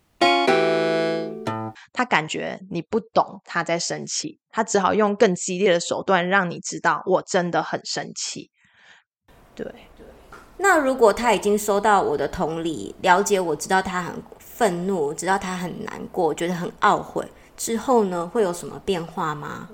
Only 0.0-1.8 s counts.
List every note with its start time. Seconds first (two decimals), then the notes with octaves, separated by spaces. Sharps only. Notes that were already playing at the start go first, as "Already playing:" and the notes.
0.21 C#4 F4
0.47 E3 A3 F#4 G4
1.47 A2